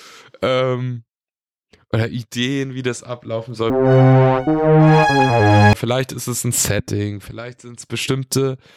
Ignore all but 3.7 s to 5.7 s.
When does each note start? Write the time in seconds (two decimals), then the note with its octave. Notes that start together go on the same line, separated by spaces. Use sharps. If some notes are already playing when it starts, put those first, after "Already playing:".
Already playing: C3
3.84 F#5
4.47 D#3
4.78 G#5
5.09 C#3
5.19 C3
5.30 A#2
5.40 G#2 G#5